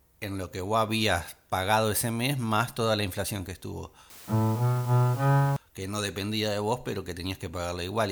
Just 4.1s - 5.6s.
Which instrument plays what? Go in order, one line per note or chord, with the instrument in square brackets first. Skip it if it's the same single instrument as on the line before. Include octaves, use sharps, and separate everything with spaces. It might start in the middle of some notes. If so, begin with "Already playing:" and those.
[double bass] A2
B2
B2
C#3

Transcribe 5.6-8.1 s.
que no dependía de vos, pero que tenías que pagarle igual.